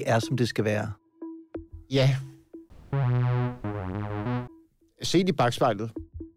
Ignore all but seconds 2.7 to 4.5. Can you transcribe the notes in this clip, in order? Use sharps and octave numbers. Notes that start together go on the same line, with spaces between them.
C#3
B2
G#2
G#2
F#2
G#2
G#2
B2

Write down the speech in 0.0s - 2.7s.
er, som det skal være? Ja.